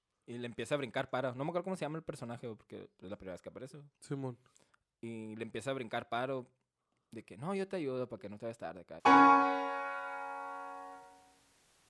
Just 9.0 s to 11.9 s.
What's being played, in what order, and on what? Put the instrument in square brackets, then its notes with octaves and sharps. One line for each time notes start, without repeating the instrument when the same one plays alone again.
[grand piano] C#4 A#4 F#5 G#5 B5 C#6